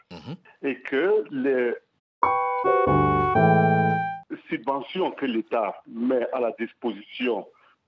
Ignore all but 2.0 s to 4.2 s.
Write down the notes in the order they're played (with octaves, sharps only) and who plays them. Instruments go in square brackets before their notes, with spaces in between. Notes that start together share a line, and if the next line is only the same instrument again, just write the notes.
[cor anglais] B4 [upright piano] G5 C#6
[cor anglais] F#4 [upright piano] G4 B4 C5
[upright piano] D2 G2 [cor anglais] F#4
[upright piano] A2 E3 G#3 [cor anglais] G5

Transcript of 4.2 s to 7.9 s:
subventions que l'État met à la disposition